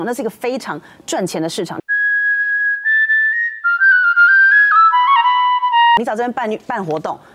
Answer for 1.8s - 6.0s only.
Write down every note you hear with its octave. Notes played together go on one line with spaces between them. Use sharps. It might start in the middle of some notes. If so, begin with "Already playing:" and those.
G#6
A6
A6
A#6
F6
G6
F#6
F6
F6
G6
G#6
D#6
E6
B5
C#6
A#5
B5
B5
A#5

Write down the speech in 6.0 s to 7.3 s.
你找这边办办活动。